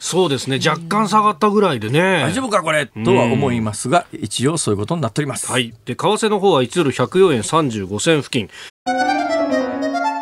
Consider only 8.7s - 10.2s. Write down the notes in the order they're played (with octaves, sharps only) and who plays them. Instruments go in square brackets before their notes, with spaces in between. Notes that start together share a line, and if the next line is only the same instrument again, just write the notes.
[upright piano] C4 [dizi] F#5
[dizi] F#5
[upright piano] D4
[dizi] G5
[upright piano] D#4 [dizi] F5
[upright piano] D4 [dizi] E5
[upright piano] C#4
[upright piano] C4 [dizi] D#5
[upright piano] B3
C#4
[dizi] D#5
F5
A5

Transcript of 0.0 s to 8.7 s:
そうですね。若干下がったぐらいでね。大丈夫かこれとは思いますが、一応そういうことになっております。はい。で、為替の方は1ドル104円35銭付近。